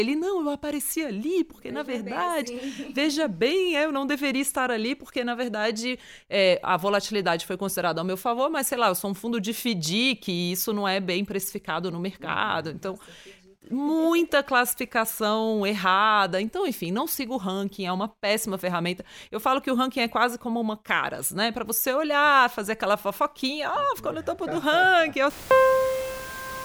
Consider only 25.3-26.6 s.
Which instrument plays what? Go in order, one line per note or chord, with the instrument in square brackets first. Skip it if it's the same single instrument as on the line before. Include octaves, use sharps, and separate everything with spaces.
[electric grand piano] C5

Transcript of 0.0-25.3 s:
Ele, não, eu apareci ali, porque veja na verdade, bem, assim. veja bem, é, eu não deveria estar ali, porque na verdade é, a volatilidade foi considerada ao meu favor, mas sei lá, eu sou um fundo de FDIC e isso não é bem precificado no mercado. Uhum. Então muita classificação errada. Então, enfim, não siga o ranking, é uma péssima ferramenta. Eu falo que o ranking é quase como uma caras, né? Para você olhar, fazer aquela fofoquinha, ah, oh, ficou no topo do ranking, é o